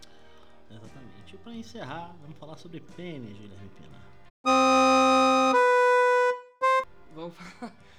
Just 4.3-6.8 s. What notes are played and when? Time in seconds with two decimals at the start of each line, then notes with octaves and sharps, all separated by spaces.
4.46 C4 D#6
5.53 B4
6.62 C5